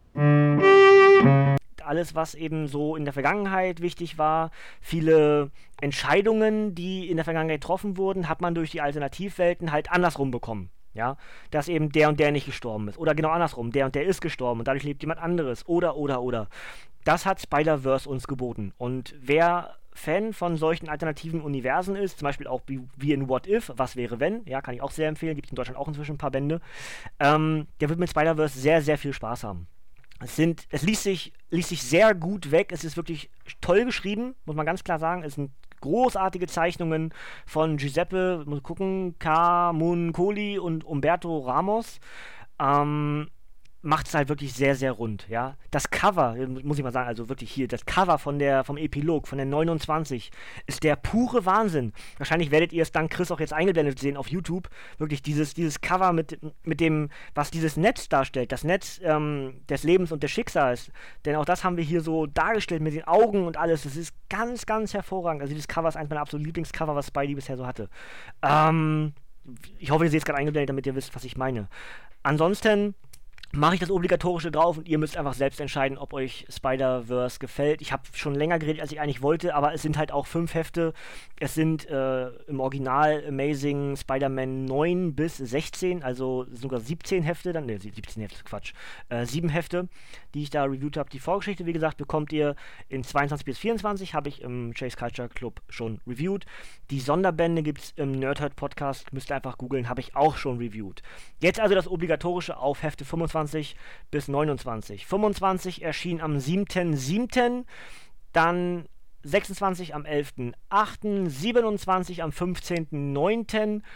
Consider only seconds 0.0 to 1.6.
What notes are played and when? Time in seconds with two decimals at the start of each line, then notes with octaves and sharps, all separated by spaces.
0.17 D3
0.61 G4
1.24 C#3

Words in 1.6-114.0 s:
alles, was eben so in der Vergangenheit wichtig war, viele Entscheidungen, die in der Vergangenheit getroffen wurden, hat man durch die Alternativwelten halt andersrum bekommen. Ja, dass eben der und der nicht gestorben ist. Oder genau andersrum, der und der ist gestorben und dadurch lebt jemand anderes. Oder, oder, oder. Das hat Spider-Verse uns geboten. Und wer Fan von solchen alternativen Universen ist, zum Beispiel auch wie, in What If, was wäre wenn, ja, kann ich auch sehr empfehlen, gibt es in Deutschland auch inzwischen ein paar Bände, ähm, der wird mit Spider-Verse sehr, sehr viel Spaß haben. Es, sind, es liest, sich, liest sich sehr gut weg, es ist wirklich toll geschrieben, muss man ganz klar sagen. Es sind großartige Zeichnungen von Giuseppe, muss gucken, Camuncoli und Umberto Ramos. Ähm, macht es halt wirklich sehr, sehr rund, ja. Das Cover, muss ich mal sagen, also wirklich hier, das Cover von der, vom Epilog, von der 29, ist der pure Wahnsinn. Wahrscheinlich werdet ihr es dann Chris auch jetzt eingeblendet sehen auf YouTube. Wirklich dieses, dieses Cover mit, mit dem, was dieses Netz darstellt, das Netz ähm, des Lebens und des Schicksals. Denn auch das haben wir hier so dargestellt mit den Augen und alles. Das ist ganz, ganz hervorragend. Also dieses Cover ist eines meiner absoluten Lieblingscover, was Spidey bisher so hatte. Ähm, ich hoffe, ihr seht es gerade eingeblendet, damit ihr wisst, was ich meine. Ansonsten mache ich das Obligatorische drauf und ihr müsst einfach selbst entscheiden, ob euch Spider-Verse gefällt. Ich habe schon länger geredet, als ich eigentlich wollte, aber es sind halt auch fünf Hefte. Es sind äh, im Original Amazing Spider-Man 9 bis 16, also sogar 17 Hefte, dann, ne, 17 Hefte, Quatsch, äh, 7 Hefte, die ich da reviewt habe. Die Vorgeschichte, wie gesagt, bekommt ihr in 22 bis 24, habe ich im Chase Culture Club schon reviewed. Die Sonderbände gibt es im Nerdhurt Podcast, müsst ihr einfach googeln, habe ich auch schon reviewed. Jetzt also das Obligatorische auf Hefte 25 25 bis 29. 25 erschien am 7.7., dann 26 am 11.8., 27 am 15.9.